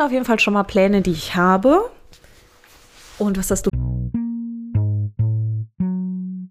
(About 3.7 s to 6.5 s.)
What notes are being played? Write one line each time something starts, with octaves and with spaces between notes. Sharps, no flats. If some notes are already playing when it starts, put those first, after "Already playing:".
B1
A#3
G#2
A2
F#3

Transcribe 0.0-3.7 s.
auf jeden Fall schon mal Pläne, die ich habe. Und was hast du